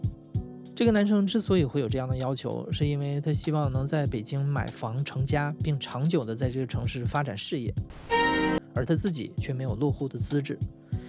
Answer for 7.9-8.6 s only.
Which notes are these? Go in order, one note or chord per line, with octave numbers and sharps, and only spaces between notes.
D#2 D#3 F#3 C4 A#4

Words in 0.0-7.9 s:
这个男生之所以会有这样的要求，是因为他希望能在北京买房成家，并长久的在这个城市发展事业，